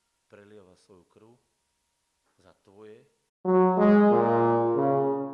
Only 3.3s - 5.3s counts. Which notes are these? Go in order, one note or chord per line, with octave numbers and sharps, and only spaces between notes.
F#3
G#3
A#2
C#3